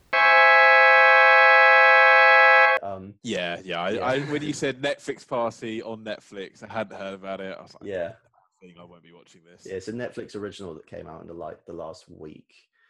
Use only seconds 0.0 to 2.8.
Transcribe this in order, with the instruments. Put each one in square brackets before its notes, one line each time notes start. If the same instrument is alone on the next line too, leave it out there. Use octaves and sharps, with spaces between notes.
[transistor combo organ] C5 E5 G#5 C#6